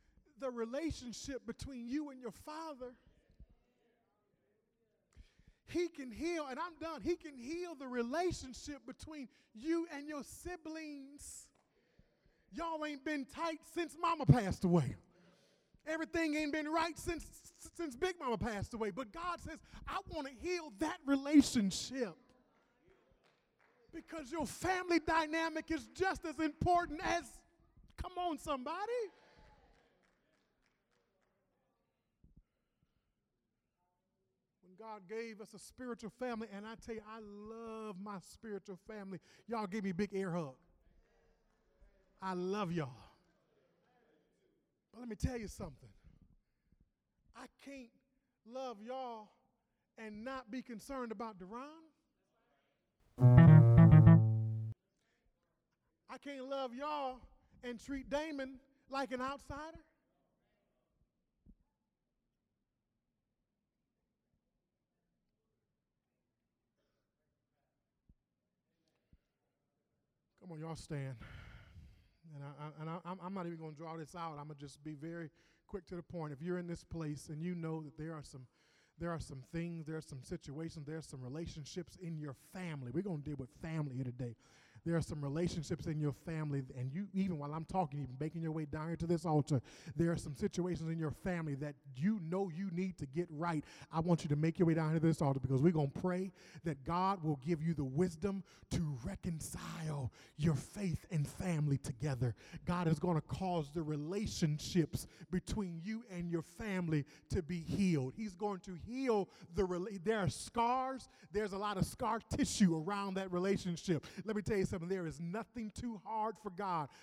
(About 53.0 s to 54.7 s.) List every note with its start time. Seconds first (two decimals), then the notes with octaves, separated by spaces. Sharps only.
53.19 B2
53.38 E3
53.48 A#2 D#3
53.78 A2 E3
53.92 D#3
54.07 E3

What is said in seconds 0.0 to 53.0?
the relationship between you and your father. He can heal, and I'm done. He can heal the relationship between you and your siblings. Y'all ain't been tight since mama passed away. Everything ain't been right since since Big Mama passed away. But God says, I want to heal that relationship. Because your family dynamic is just as important as, come on, somebody. God gave us a spiritual family, and I tell you, I love my spiritual family. Y'all give me a big air hug. I love y'all. But let me tell you something. I can't love y'all and not be concerned about Deron.